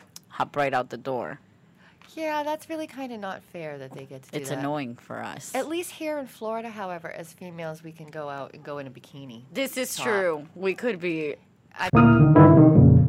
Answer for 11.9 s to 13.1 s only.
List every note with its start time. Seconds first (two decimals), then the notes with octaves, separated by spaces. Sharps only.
11.93 D2 A#2 A#3 E4 D#6 F6
12.19 D3 D#3
12.35 G2 D3 D#3 E4 B4
12.53 C3 D#3
12.75 F2 A#2 C#3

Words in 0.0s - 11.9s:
hop right out the door. Yeah, that's really kind of not fair that they get to do It's that. annoying for us. At least here in Florida, however, as females, we can go out and go in a bikini. this is top. true. We could be. I